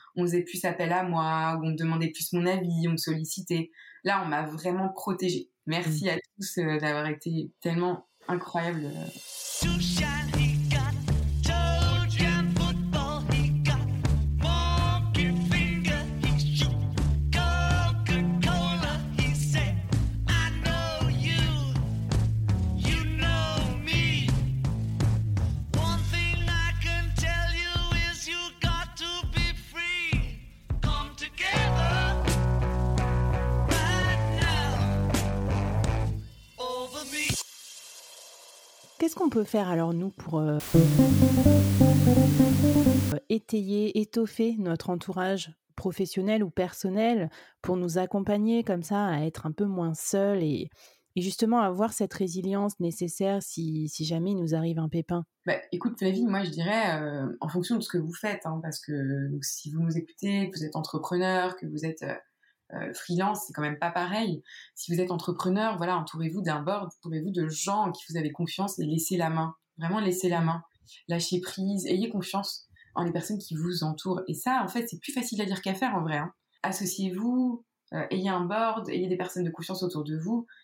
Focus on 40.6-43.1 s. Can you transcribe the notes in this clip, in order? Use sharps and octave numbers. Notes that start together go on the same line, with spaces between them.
D3 E3
C4
G2
C4
C4
G2 D4
D3 C4
B3
D3 C4
C4
G2
D4
D4
G2 C4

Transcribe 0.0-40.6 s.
on faisait plus appel à moi ou on me demandait plus mon avis, on me sollicitait. Là, on m'a vraiment protégée. Merci mm. à tous euh, d'avoir été tellement incroyables. to shine. Qu'est-ce qu'on peut faire alors nous pour